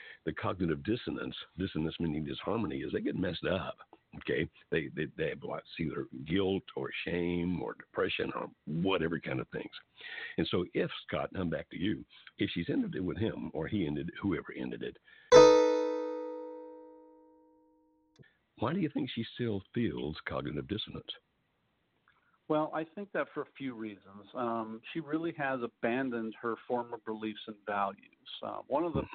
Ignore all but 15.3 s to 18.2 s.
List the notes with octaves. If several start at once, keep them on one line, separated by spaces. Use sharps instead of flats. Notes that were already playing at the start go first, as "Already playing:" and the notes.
D#4 A4 B4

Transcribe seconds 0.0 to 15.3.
the cognitive dissonance, dissonance meaning disharmony, is they get messed up. Okay, they they, they have lots either guilt or shame or depression or whatever kind of things. And so, if Scott, I'm back to you, if she's ended it with him or he ended whoever ended it,